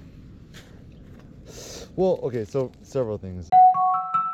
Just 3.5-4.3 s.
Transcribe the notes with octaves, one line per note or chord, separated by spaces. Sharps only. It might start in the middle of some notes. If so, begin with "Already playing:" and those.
F#5
C#6
E6
E6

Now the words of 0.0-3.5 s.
well, okay, so several things.